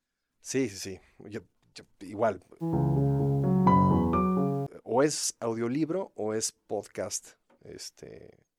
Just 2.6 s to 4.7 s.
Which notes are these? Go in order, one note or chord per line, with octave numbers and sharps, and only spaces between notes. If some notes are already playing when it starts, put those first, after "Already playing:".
Already playing: E3
C#2
C#3
C#2
F#3
F#1 B5
E2
F#3 D6
C#3